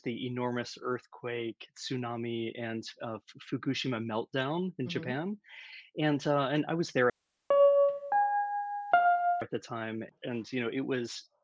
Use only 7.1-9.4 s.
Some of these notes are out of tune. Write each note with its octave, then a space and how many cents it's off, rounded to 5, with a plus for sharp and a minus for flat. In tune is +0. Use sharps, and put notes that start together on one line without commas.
C#5 +30
G#5 -25
F5 +10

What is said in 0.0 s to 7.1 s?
the enormous earthquake, tsunami, and, uh, Fukushima meltdown in Mhm. Japan, and, uh, and I was there